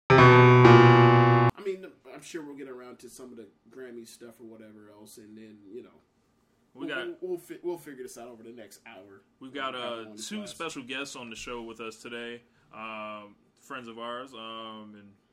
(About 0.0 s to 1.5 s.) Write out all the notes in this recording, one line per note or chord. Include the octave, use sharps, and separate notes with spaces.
C3
B2
A#2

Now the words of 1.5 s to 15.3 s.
I mean, I'm sure we'll get around to some of the Grammy stuff or whatever else, and then you know, We we'll, got we'll, we'll, fi- we'll figure this out over the next hour. We've got uh, two class. special guests on the show with us today, um, friends of ours um, and